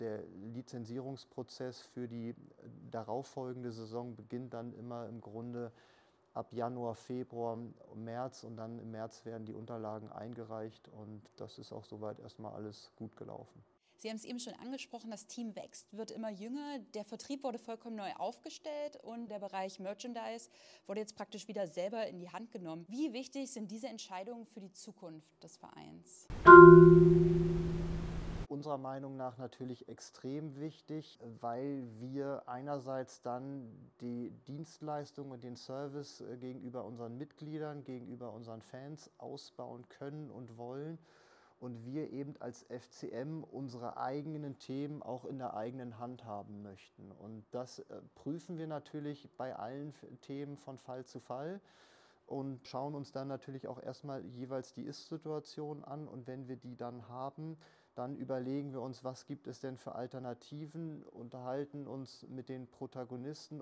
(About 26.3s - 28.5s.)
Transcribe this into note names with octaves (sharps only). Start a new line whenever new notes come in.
E3 F4 F#4 C6 F6 F#6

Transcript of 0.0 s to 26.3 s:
Der Lizenzierungsprozess für die darauffolgende Saison beginnt dann immer im Grunde ab Januar, Februar, März und dann im März werden die Unterlagen eingereicht und das ist auch soweit erstmal alles gut gelaufen. Sie haben es eben schon angesprochen, das Team wächst, wird immer jünger. Der Vertrieb wurde vollkommen neu aufgestellt und der Bereich Merchandise wurde jetzt praktisch wieder selber in die Hand genommen. Wie wichtig sind diese Entscheidungen für die Zukunft des Vereins?